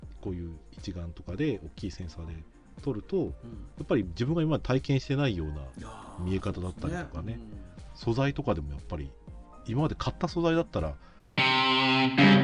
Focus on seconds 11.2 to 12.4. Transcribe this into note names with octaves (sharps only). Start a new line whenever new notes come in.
C3
F#2 C#3 G3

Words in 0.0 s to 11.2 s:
こういう一眼とかで大きいセンサーで撮るとやうん。っぱり自分が今まで体験してないような見え方だったりとかね。そうです素材とかでもやっぱり今まで買った素材だったら